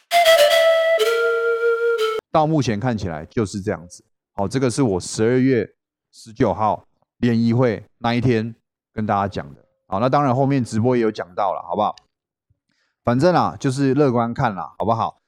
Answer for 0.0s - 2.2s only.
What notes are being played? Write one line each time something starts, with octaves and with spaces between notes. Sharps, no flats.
F5
E5
D5
E5
A4
A#4
A4